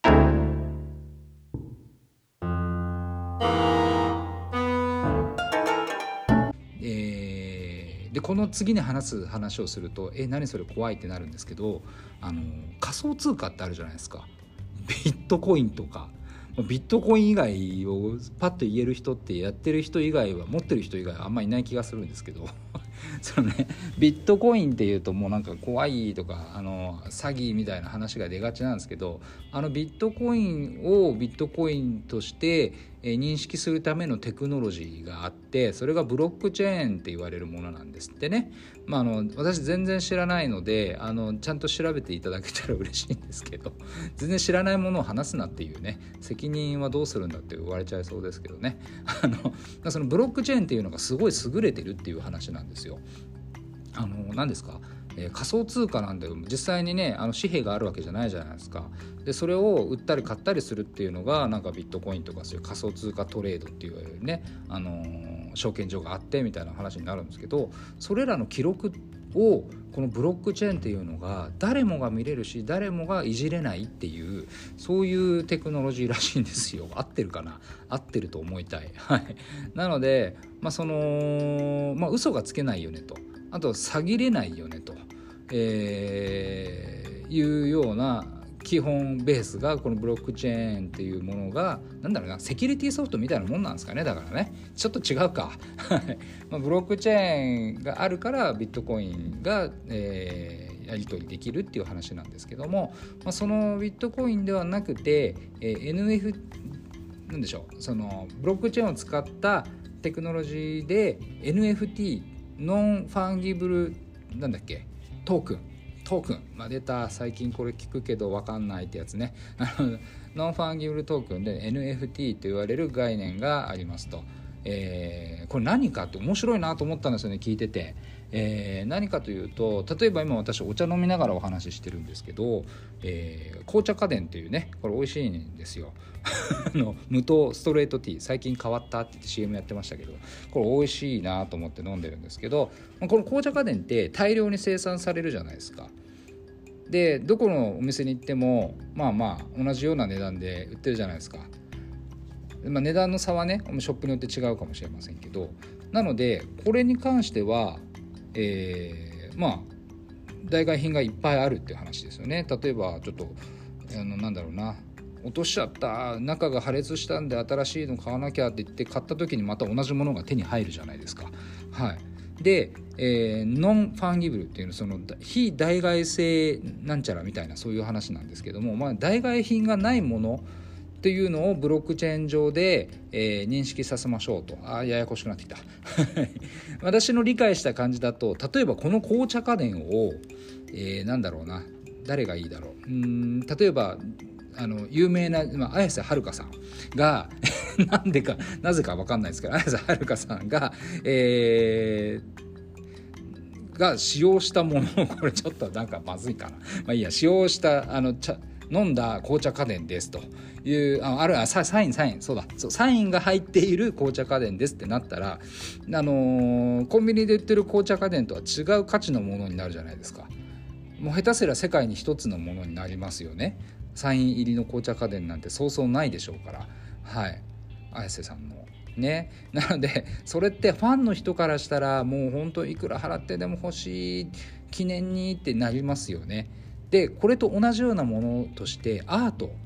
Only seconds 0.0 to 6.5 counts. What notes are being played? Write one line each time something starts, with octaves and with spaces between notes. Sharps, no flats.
D2 G#3 A3 C4 E4 A#5
F2
G#2 E3 A#3
B3
G1 D2
F5
E3 D#4 A4
E3 A4 A#4
E3 G3
G5
B2 A3 C#4 D4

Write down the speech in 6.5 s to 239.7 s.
えー、でこの次に話す話をすると「え何それ怖い?」ってなるんですけどあの仮想通貨ってあるじゃないですか。ビットコインとかビットコイン以外をパッと言える人ってやってる人以外は持ってる人以外はあんまいない気がするんですけどそのねビットコインっていうともうなんか怖いとかあの詐欺みたいな話が出がちなんですけどあのビットコインをビットコインとして認識するためのテクノロジーがあってそれがブロックチェーンって言われるものなんですってね、まあ、あの私全然知らないのであのちゃんと調べていただけたら嬉しいんですけど全然知らないものを話すなっていうね責任はどうするんだって言われちゃいそうですけどね。あのそのブロックチェーンっていうのがすごい優れてるっていう話なんですよ。あの何ですか？えー、仮想通貨なんで実際にねあの紙幣があるわけじゃないじゃないですか。でそれを売ったり買ったりするっていうのがなんかビットコインとかそういう仮想通貨トレードっていうね、あのー、証券所があってみたいな話になるんですけどそれらの記録ってをこのブロックチェーンっていうのが誰もが見れるし誰もがいじれないっていうそういうテクノロジーらしいんですよ。合ってるかな？合ってると思いたい。はい。なのでまあそのまあ嘘がつけないよねと。あと詐欺れないよねと、えー、いうような基本ベースがこのブロックチェーンっていうものがなんだろうなセキュリティソフトみたいなもんなんですかねだからね。ちょっと違うか。まあブロックチェーンがあるからビットコインが、えー、やり取りできるっていう話なんですけども、まあ、そのビットコインではなくて、えー、NF なんでしょうそのブロックチェーンを使った テクノロジーで NFT ノンファンギブル なんだっけトークン。トークン、まあ、出た最近これ聞くけど分かんないってやつね ノンファンギブルトークンで NFT と言われる概念がありますと。えー、これ何かって面白いなと思ったんですよね聞いてて、えー、何かというと例えば今私お茶飲みながらお話ししてるんですけど、えー、紅茶家電っていうねこれ美味しいんですよ。あの無糖ストレートティー最近変わったって言って CM やってましたけど これ美味しいなと思って飲んでるんですけどこの紅茶家電って大量に生産されるじゃないですか。でどこのお店に行ってもまあまあ同じような値段で売ってるじゃないですか。まあ、値段の差はねショップによって違うかもしれませんけどなのでこれに関しては、えー、まあ代替品がいっぱいあるっていう話ですよね。例えばちょっとあのなんだろうな。落としちゃった中が破裂したんで新しいの買わなきゃって言って買った時にまた同じものが手に入るじゃないですか。はい、で、えー、ノンファンギブルっていうのその非代替性なんちゃらみたいなそういう話なんですけども、まあ、代替品がないものっていうのをブロックチェーン上で、えー、認識させましょうと。あややこしくなってきた。私の理解した感じだと例えばこの紅茶家電を、えー、なんだろうな。誰がいいだろう。うん例えばあの有名な、まあ、綾瀬はるかさんがなんでかなぜか分かんないですけど綾瀬はるかさんがえー、が使用したものをこれちょっとなんかまずいかな。まあいいや使用したあの茶飲んだ紅茶家電ですというああるあササインサインそうだ。そうサインが入っている紅茶家電ですってなったらあのー、コンビニで売ってる紅茶家電とは違う価値のものになるじゃないですか。もう下手すら世界に一つのものになりますよね。サイン入りの紅茶家電なんてそうそうないでしょうから。はい。綾瀬さんのね。なのでそれってファンの人からしたらもうほんといくら払ってでも欲しい記念にってなりますよね。でこれと同じようなものとしてアート